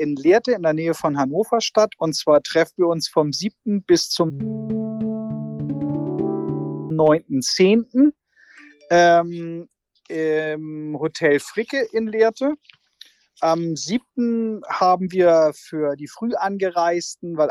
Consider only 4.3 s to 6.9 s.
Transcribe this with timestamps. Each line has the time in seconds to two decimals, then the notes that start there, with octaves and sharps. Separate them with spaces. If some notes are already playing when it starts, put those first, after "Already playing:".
Already playing: C#3
4.40 A3
4.70 A3
5.01 A3
5.30 D3
5.60 D3
5.70 C#4
5.81 D4
5.89 D3 E4
6.07 F#4
6.19 A3 E4 G4
6.48 D3 C#4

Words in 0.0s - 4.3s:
in Lehrte in der Nähe von Hannover statt. Und zwar treffen wir uns vom 7. bis zum